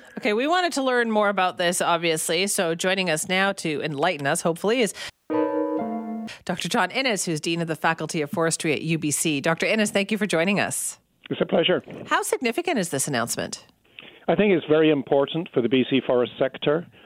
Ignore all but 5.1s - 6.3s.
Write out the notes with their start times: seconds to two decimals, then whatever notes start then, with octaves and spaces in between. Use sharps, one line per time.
5.30 D#4 A#4 B4 C#5 A5 B5
5.79 A3 F5